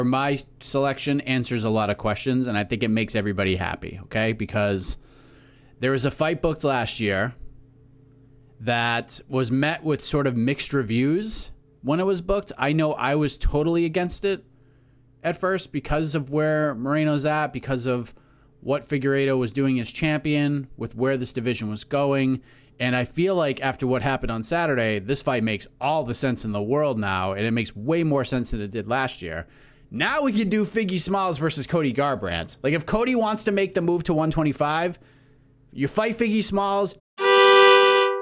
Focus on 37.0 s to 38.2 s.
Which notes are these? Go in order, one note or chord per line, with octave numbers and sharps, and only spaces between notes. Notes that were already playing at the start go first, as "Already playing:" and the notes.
G4 B4